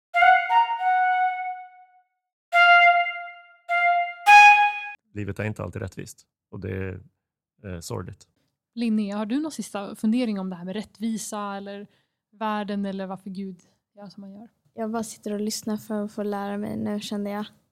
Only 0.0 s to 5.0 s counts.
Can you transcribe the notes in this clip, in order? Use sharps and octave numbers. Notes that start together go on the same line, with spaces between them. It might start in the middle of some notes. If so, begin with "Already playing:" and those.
F5
F#5
A#5
F#5
F5
F5
G#5